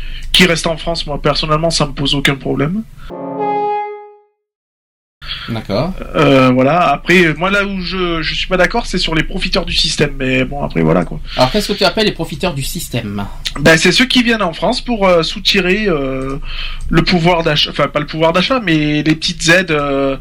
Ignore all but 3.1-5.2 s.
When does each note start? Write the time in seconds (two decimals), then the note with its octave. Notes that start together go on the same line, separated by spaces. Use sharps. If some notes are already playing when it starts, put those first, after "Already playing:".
Already playing: D2 C#3 F3
3.37 G#4